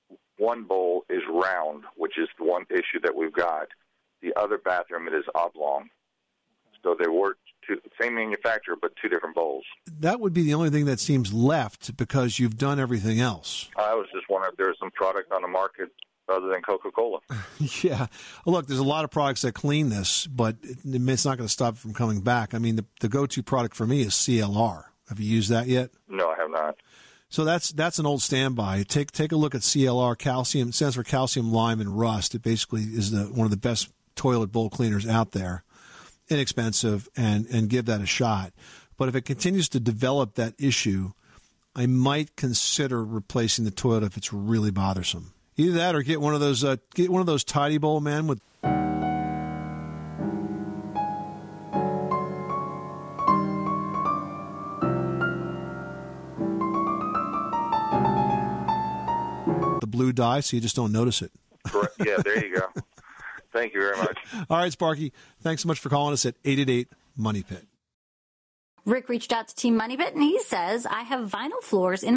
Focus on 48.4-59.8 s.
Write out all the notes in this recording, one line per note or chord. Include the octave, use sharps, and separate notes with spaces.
D#2 D#3 G3 F#5
F#5
G#2 E3 G3
G#5
G2 D3 F#3 G#5
C6
C#6
C#6
G2 D#3 G3 C6
C#6
C#6
D6
C2 C3 F3 E6
F6
A2 E3 G3
C6
C#6
D6
D#6
E6
D6
A#5
A5
C#2 B2 G3 G#5
A5
G#5
G#5
A5
A#5
E2 C#3 F3
C#6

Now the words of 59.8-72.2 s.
the blue dye, so you just don't notice it. Correct. Yeah, there you go. Thank you very much. All right, Sparky. Thanks so much for calling us at eight eight eight Money Pit. Rick reached out to Team Money Pit and he says, I have vinyl floors in